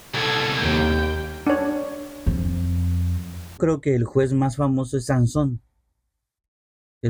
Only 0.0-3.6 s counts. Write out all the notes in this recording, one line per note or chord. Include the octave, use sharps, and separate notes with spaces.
C2 B2 A4 G#6
D#2 A#3 G5
D4 C#5
F2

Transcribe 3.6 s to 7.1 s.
creo que el juez más famoso es Sansón, que